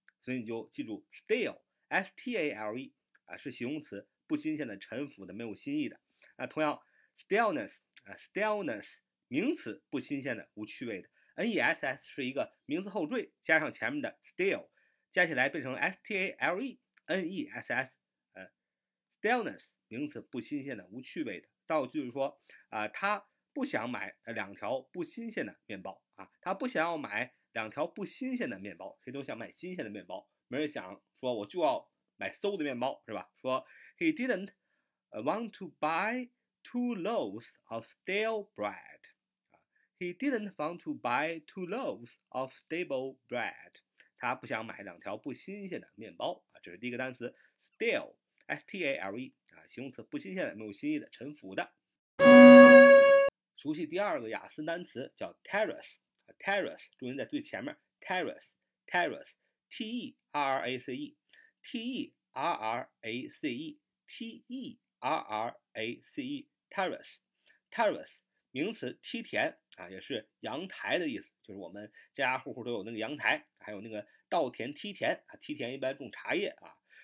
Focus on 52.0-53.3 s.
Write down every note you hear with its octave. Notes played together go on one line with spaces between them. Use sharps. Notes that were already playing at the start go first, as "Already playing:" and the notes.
B3 C#5